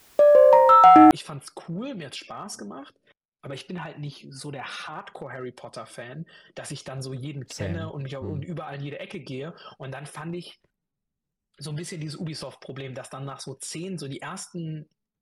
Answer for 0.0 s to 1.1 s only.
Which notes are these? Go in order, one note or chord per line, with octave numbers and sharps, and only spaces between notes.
D5
C5
A#5
E6
F#5
D#4